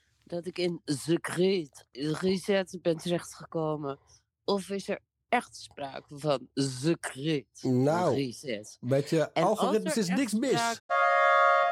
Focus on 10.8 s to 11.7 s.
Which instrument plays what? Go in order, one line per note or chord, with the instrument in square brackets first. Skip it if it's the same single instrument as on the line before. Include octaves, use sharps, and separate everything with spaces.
[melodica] C#5 D#5 F5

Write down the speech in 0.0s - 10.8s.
dat ik in The Great Reset ben terechtgekomen? Of is er echt sprake van The Great Nou, Reset? met je En algoritmes is niks mis.